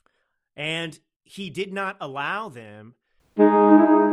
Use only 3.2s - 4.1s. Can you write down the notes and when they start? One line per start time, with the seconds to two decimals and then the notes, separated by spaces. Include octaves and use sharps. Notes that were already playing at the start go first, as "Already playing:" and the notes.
3.39 G#3 D#4
3.70 D#4
3.78 E4
3.85 D#4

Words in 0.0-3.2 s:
and he did not allow them